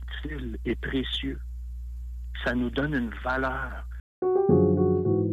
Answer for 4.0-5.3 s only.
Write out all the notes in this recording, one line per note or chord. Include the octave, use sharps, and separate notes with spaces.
F#4
G4
F#2 D3 F3 F#4 G#4
F#4 G#4
G#2 E3 F#4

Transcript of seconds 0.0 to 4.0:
utile et précieux. Ça nous donne une valeur.